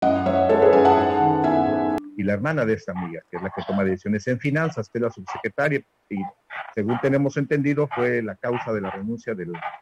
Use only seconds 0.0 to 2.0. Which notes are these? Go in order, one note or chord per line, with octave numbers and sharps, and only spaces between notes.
F#2 D#5 F#5
F#2 C#5 E5
G#3 A4 C#5
G#4 B4
F#2 E5 G#5
F#5 A5
G#2
D#3
B3 E5 G#5
G#2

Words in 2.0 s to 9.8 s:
y la hermana de esta amiga, que es la que toma decisiones en finanzas, que es la subsecretaria, y según tenemos entendido, fue la causa de la renuncia del,